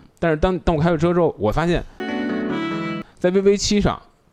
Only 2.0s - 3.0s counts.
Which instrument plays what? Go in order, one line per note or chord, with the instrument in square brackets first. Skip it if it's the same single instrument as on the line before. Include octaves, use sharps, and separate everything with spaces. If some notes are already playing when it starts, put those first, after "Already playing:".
Already playing: [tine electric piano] A3 C#4 [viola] F#4
[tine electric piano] B3 D4
F#3 A3
[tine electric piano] D3 F#3 [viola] E4
[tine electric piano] E3 G#3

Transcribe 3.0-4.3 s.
在 VV 七上